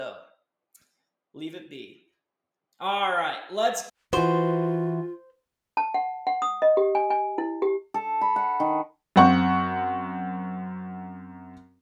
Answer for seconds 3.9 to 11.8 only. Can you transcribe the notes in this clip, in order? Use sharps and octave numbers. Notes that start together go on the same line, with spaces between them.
E3 F4 F#4 C5
A5
F#5
F#5
D#6
D#5
G4
G#5
G#5
E4
G4
A4
B5
F#5
D#3
F#2 C4 F#5 C#6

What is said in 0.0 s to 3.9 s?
though. Leave it be. All right, let's